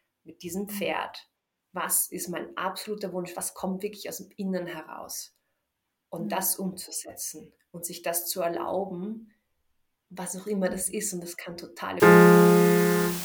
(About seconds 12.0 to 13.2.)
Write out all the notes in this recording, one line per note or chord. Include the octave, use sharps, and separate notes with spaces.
F3 G#3